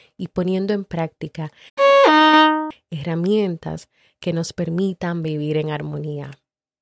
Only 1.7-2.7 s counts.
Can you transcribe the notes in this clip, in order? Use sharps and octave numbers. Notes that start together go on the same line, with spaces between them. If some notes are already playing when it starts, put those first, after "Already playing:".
C#5
D#4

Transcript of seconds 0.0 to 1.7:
y poniendo en práctica